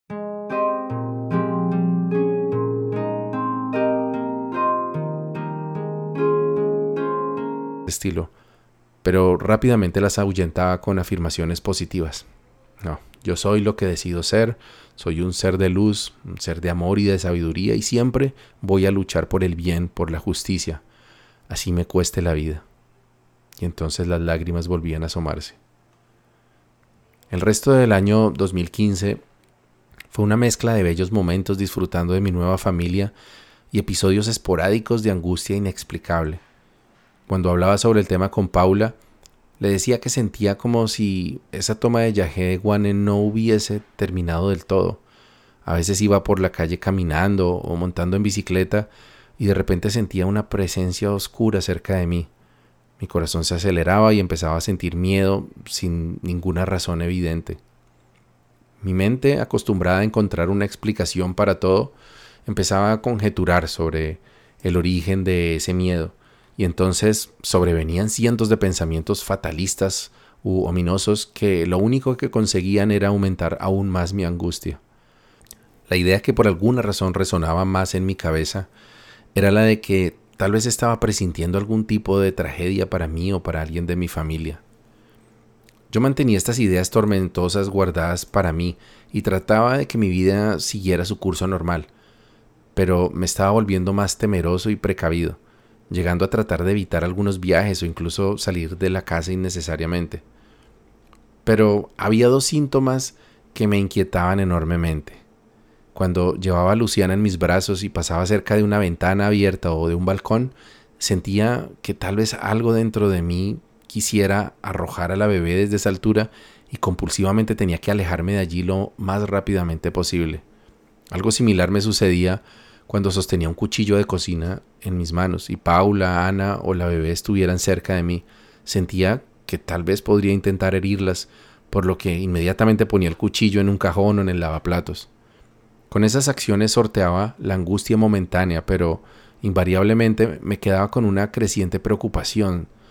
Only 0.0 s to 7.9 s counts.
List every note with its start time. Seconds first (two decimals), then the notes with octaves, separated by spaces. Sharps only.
0.10 G#3
0.49 C4 G4 C5 D#5
0.90 A#2
1.31 F3 G#3 C4 G4
1.71 G3
2.11 C#4 G#4
2.52 A#2
2.92 G#3 D#4
3.33 C4
3.73 G4 A#4 D#5
4.14 A#3
4.52 F4 C5 D#5
4.94 D#3
5.35 G3 A#3 D#4
5.75 G#3
6.15 C#4 F4 G#4
6.56 G#3
6.96 C#4 F4 C5
7.37 A#3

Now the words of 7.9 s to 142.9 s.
estilo, pero rápidamente las ahuyentaba con afirmaciones positivas. No, yo soy lo que decido ser, soy un ser de luz, un ser de amor y de sabiduría y siempre voy a luchar por el bien, por la justicia, así me cueste la vida y entonces las lágrimas volvían a asomarse. El resto del año 2015 fue una mezcla de bellos momentos disfrutando de mi nueva familia y episodios esporádicos de angustia inexplicable. Cuando hablaba sobre el tema con Paula, Le decía que sentía como si esa toma de Yajé de Guane no hubiese terminado del todo. A veces iba por la calle caminando o montando en bicicleta y de repente sentía una presencia oscura cerca de mí. Mi corazón se aceleraba y empezaba a sentir miedo sin ninguna razón evidente. Mi mente, acostumbrada a encontrar una explicación para todo, empezaba a conjeturar sobre el origen de ese miedo, y entonces sobrevenían cientos de pensamientos fatalistas u ominosos que lo único que conseguían era aumentar aún más mi angustia. La idea que por alguna razón resonaba más en mi cabeza era la de que tal vez estaba presintiendo algún tipo de tragedia para mí o para alguien de mi familia. Yo mantenía estas ideas tormentosas guardadas para mí y trataba de que mi vida siguiera su curso normal, pero me estaba volviendo más temeroso y precavido, llegando a tratar de evitar algunos viajes o incluso salir de la casa innecesariamente. Pero había dos síntomas que me inquietaban enormemente. Cuando llevaba a Luciana en mis brazos y pasaba cerca de una ventana abierta o de un balcón, sentía que tal vez algo dentro de mí quisiera arrojar a la bebé desde esa altura y compulsivamente tenía que alejarme de allí lo más rápidamente posible. Algo similar me sucedía cuando sostenía un cuchillo de cocina en mis manos y Paula, Ana o la bebé estuvieran cerca de mí. Sentía que tal vez podría intentar herirlas, por lo que inmediatamente ponía el cuchillo en un cajón o en el lavaplatos. Con esas acciones sorteaba la angustia momentánea, pero invariablemente me quedaba con una creciente preocupación